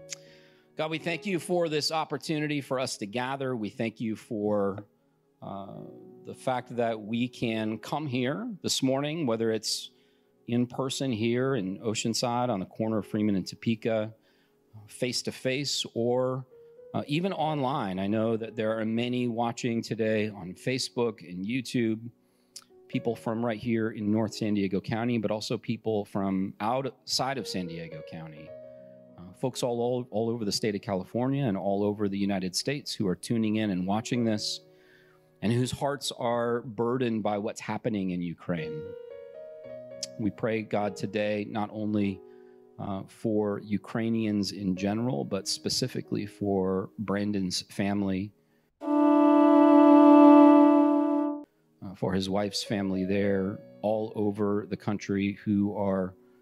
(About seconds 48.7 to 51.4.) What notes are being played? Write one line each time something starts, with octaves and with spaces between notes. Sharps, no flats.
D4 E4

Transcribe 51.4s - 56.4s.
uh, for his wife's family there, all over the country who are